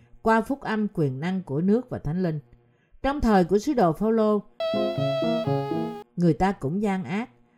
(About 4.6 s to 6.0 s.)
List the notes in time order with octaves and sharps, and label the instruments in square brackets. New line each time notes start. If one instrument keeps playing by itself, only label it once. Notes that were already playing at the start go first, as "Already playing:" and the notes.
Already playing: [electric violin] E5
[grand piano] G#3 C4 F4
[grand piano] C#3 [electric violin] E5
[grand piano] E3 A#3
[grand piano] C#3 [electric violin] G#4
[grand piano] E3 A#3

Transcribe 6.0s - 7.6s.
người ta cũng gian ác.